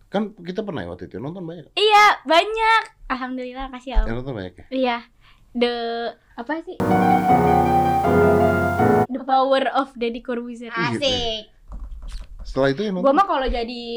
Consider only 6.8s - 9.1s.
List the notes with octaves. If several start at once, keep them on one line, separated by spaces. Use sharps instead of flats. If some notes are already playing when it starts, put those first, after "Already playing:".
Already playing: A1 G2 D#3 F#3 B3
F#5
G5
F#5
E2 C#3 F3 F#5
G5
G5
G5
F#2 C#3 F3 G#3 B3 F5
E5
F5
A#1 A2 E3 G#3 B3 F#5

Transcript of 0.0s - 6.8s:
Kan kita pernah ya waktu itu nonton banyak. Iya, banyak. Alhamdulillah kasih Ya Om. nonton banyak ya. Iya. The apa sih?